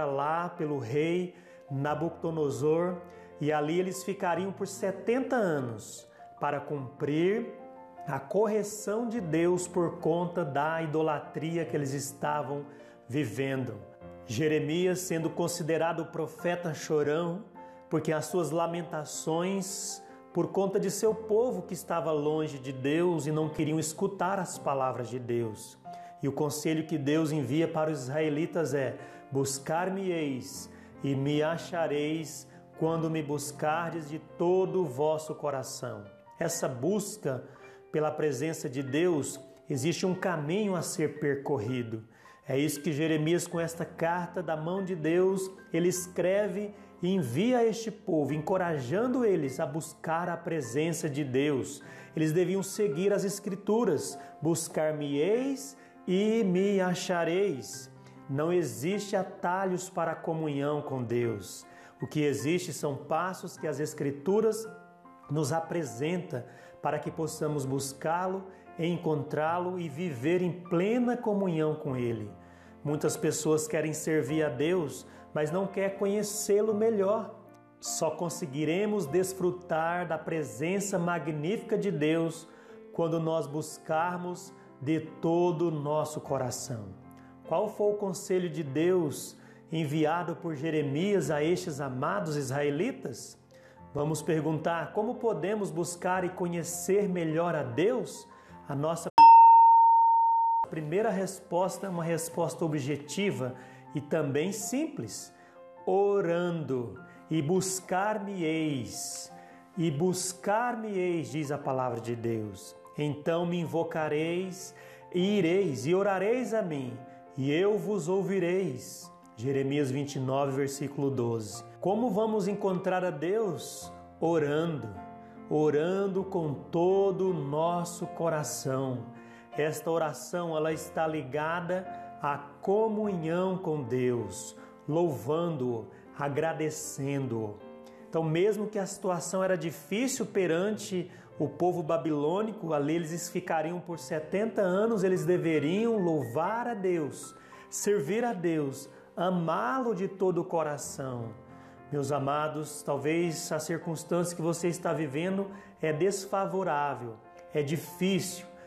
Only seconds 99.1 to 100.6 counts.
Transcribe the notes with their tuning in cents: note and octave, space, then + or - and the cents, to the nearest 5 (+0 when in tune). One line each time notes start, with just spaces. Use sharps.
A#5 -30